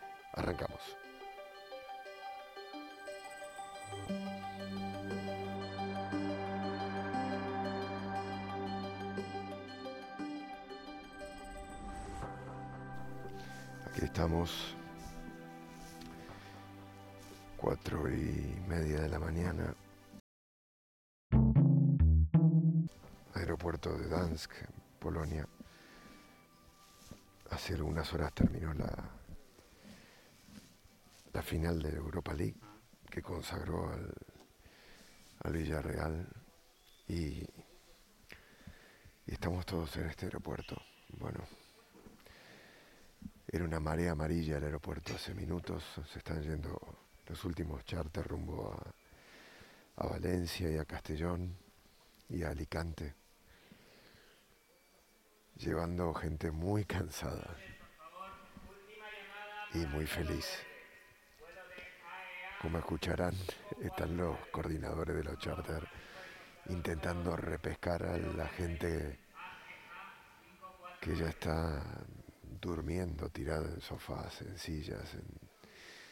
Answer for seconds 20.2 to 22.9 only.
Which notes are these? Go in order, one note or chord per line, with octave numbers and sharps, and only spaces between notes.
B1 C3 F#3 A3
C#3 E3 C4
D#2
D#3 E3 D4